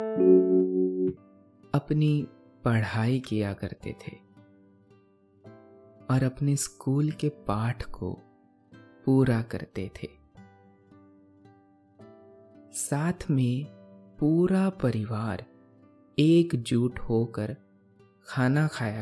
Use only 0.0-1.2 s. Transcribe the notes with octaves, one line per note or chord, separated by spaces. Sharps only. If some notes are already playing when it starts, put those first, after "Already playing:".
Already playing: A3
F#3 C#4 F#4